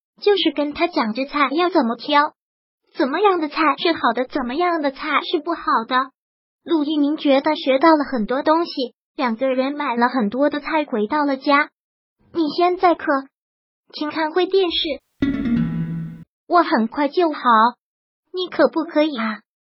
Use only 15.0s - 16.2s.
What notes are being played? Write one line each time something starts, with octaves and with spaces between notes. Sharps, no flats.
C#4
A3
A#3
E3